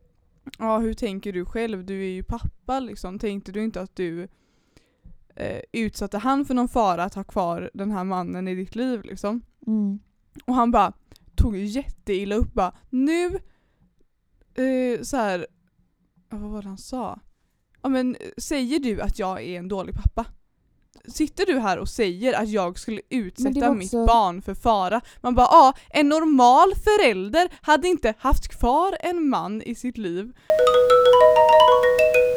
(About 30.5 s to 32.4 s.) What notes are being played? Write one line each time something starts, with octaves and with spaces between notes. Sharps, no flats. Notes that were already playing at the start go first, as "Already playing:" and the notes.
Already playing: D#5
B4
D#6
B4
B4 E6
B4
B5
D#5
D#5 A#5
D#5 A#5
B5
B4 C#6
B4 A#6
D#5 E7
B4 D#7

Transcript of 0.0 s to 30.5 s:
Ja hur tänker du själv? Du är ju pappa liksom. Tänkte du inte att du eh, utsatte han för någon fara att ha kvar den här mannen i ditt liv liksom? Mm. Och han bara tog jätteilla upp bara nu eh, så här, vad var det han sa? Ja men eh, säger du att jag är en dålig pappa? Sitter du här och säger att jag skulle utsätta var mitt också- barn för fara? Man bara ja, en normal förälder hade inte haft kvar en man i sitt liv